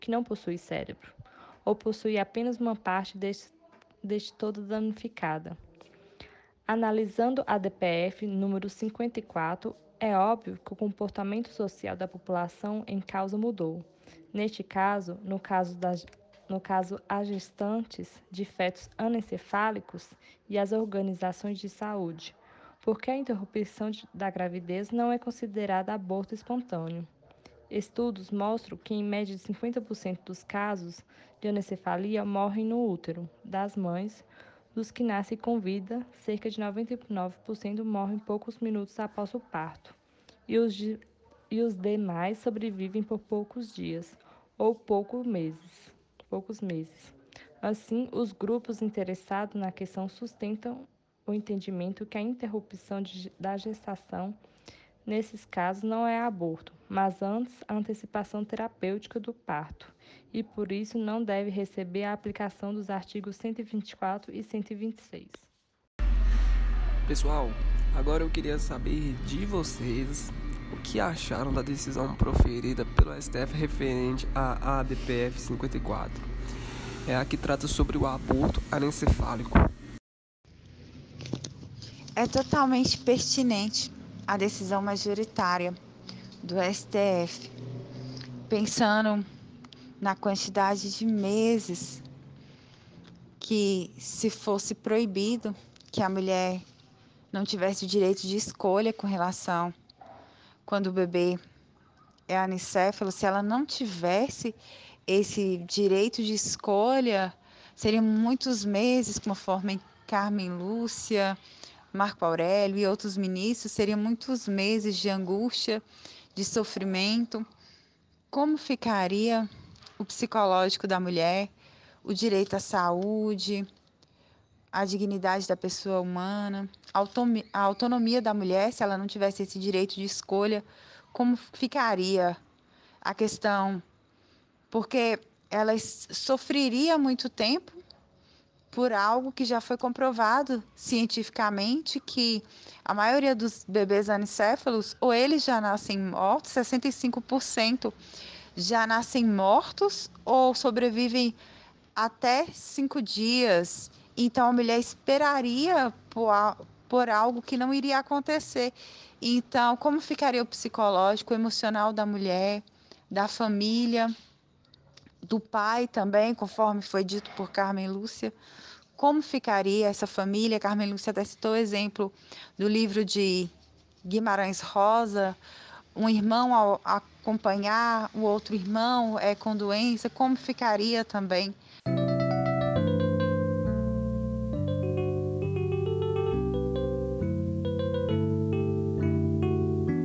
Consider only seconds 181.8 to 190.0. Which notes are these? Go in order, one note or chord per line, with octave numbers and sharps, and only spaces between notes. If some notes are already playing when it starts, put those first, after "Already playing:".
C3 F#3 C4 E4 E5
D5
E5
E5
F#5
E5
D5
G2 E3 A3 D4 C5
B4
C5
C5
C2 B2 F#3 A3
G2 D3 G3 D4 D5
C5
F#4
F#4
G2 D3 F#3 G4
F#4
G4
A4
A4
G4
A4
C2 C3 F#3 B3 D4 G4
B4
C5
F#2 D3 F#3 A3 E4
B4
C5
B4
G2 D3 A3 E4 A4
G4
F#2 D3 A3 E4
F#4
E3 B3 D4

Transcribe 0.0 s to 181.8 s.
que não possui cérebro, ou possui apenas uma parte deste, deste todo danificada? Analisando a DPF número 54, é óbvio que o comportamento social da população em causa mudou. Neste caso, no caso das no caso as gestantes de fetos anencefálicos e as organizações de saúde, porque a interrupção da gravidez não é considerada aborto espontâneo. Estudos mostram que, em média de 50% dos casos de anencefalia morrem no útero das mães, dos que nascem com vida, cerca de 99% morrem poucos minutos após o parto, e os, de, e os demais sobrevivem por poucos dias ou poucos meses. Poucos meses. Assim, os grupos interessados na questão sustentam o entendimento que a interrupção de, da gestação, nesses casos, não é aborto, mas antes a antecipação terapêutica do parto, e por isso não deve receber a aplicação dos artigos 124 e 126. Pessoal, agora eu queria saber de vocês o que acharam da decisão proferida pelo STF referente à ADPF 54. É a que trata sobre o aborto anencefálico. É totalmente pertinente a decisão majoritária do STF, pensando na quantidade de meses que, se fosse proibido que a mulher não tivesse o direito de escolha com relação quando o bebê é anicéfalo, se ela não tivesse esse direito de escolha, seriam muitos meses, em Carmen Lúcia, Marco Aurélio e outros ministros, seriam muitos meses de angústia, de sofrimento. Como ficaria o psicológico da mulher, o direito à saúde, a dignidade da pessoa humana, a autonomia da mulher, se ela não tivesse esse direito de escolha, como ficaria a questão? Porque ela sofreria muito tempo por algo que já foi comprovado cientificamente que a maioria dos bebês anicéfalos ou eles já nascem mortos, 65% já nascem mortos ou sobrevivem até cinco dias. Então a mulher esperaria por, por algo que não iria acontecer. Então, como ficaria o psicológico, o emocional da mulher, da família? Do pai também, conforme foi dito por Carmen Lúcia. Como ficaria essa família? Carmen Lúcia até citou o exemplo do livro de Guimarães Rosa, um irmão ao acompanhar o outro irmão é com doença, como ficaria também